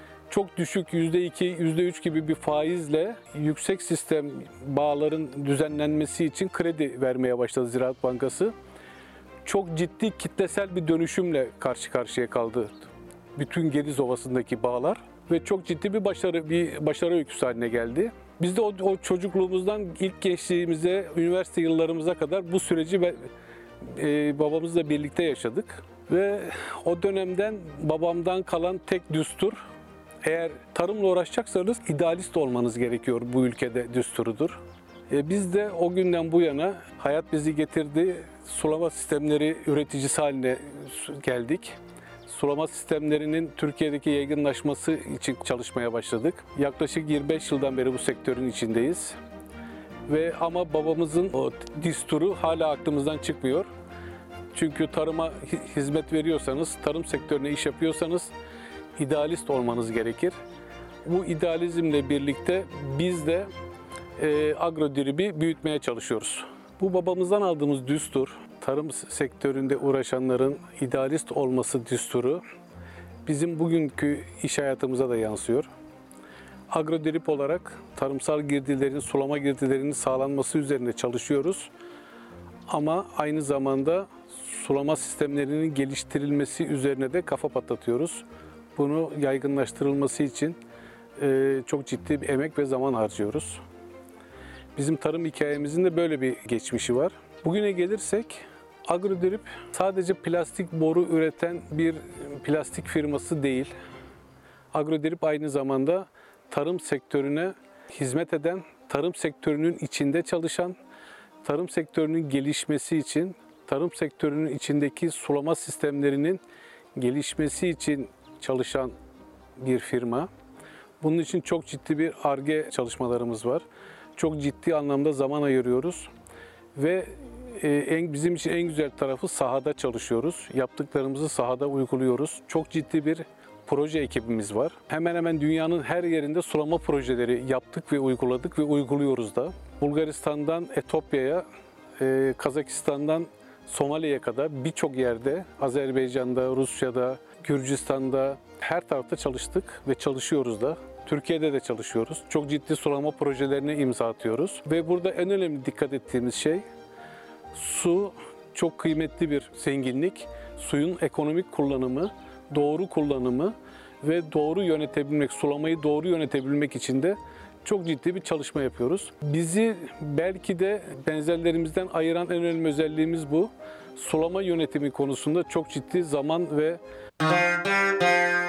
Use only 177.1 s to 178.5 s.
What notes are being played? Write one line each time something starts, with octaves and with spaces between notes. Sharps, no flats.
D#3
F3
G3
F3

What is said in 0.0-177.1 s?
çok düşük %2, %3 gibi bir faizle yüksek sistem bağların düzenlenmesi için kredi vermeye başladı Ziraat Bankası. Çok ciddi kitlesel bir dönüşümle karşı karşıya kaldı bütün Gediz Ovası'ndaki bağlar ve çok ciddi bir başarı bir başarı öyküsü haline geldi. Biz de o, o çocukluğumuzdan ilk gençliğimize, üniversite yıllarımıza kadar bu süreci ve e, babamızla birlikte yaşadık. Ve o dönemden babamdan kalan tek düstur eğer tarımla uğraşacaksanız idealist olmanız gerekiyor bu ülkede düsturudur. E, biz de o günden bu yana hayat bizi getirdi. Sulama sistemleri üreticisi haline geldik sulama sistemlerinin Türkiye'deki yaygınlaşması için çalışmaya başladık. Yaklaşık 25 yıldan beri bu sektörün içindeyiz. Ve ama babamızın o disturu hala aklımızdan çıkmıyor. Çünkü tarıma hi- hizmet veriyorsanız, tarım sektörüne iş yapıyorsanız idealist olmanız gerekir. Bu idealizmle birlikte biz de e, agrodiribi büyütmeye çalışıyoruz. Bu babamızdan aldığımız düstur, tarım sektöründe uğraşanların idealist olması düsturu bizim bugünkü iş hayatımıza da yansıyor. Agrodrip olarak tarımsal girdilerin, sulama girdilerinin sağlanması üzerine çalışıyoruz. Ama aynı zamanda sulama sistemlerinin geliştirilmesi üzerine de kafa patlatıyoruz. Bunu yaygınlaştırılması için e, çok ciddi bir emek ve zaman harcıyoruz. Bizim tarım hikayemizin de böyle bir geçmişi var. Bugüne gelirsek Agrodrip sadece plastik boru üreten bir plastik firması değil. Agrodrip aynı zamanda tarım sektörüne hizmet eden, tarım sektörünün içinde çalışan, tarım sektörünün gelişmesi için, tarım sektörünün içindeki sulama sistemlerinin gelişmesi için çalışan bir firma. Bunun için çok ciddi bir ARGE çalışmalarımız var. Çok ciddi anlamda zaman ayırıyoruz ve e, en bizim için en güzel tarafı sahada çalışıyoruz. Yaptıklarımızı sahada uyguluyoruz. Çok ciddi bir proje ekibimiz var. Hemen hemen dünyanın her yerinde sulama projeleri yaptık ve uyguladık ve uyguluyoruz da. Bulgaristan'dan Etopya'ya, e, Kazakistan'dan Somali'ye kadar birçok yerde, Azerbaycan'da, Rusya'da, Gürcistan'da her tarafta çalıştık ve çalışıyoruz da. Türkiye'de de çalışıyoruz. Çok ciddi sulama projelerine imza atıyoruz. Ve burada en önemli dikkat ettiğimiz şey su çok kıymetli bir zenginlik. Suyun ekonomik kullanımı, doğru kullanımı ve doğru yönetebilmek, sulamayı doğru yönetebilmek için de çok ciddi bir çalışma yapıyoruz. Bizi belki de benzerlerimizden ayıran en önemli özelliğimiz bu. Sulama yönetimi konusunda çok ciddi zaman ve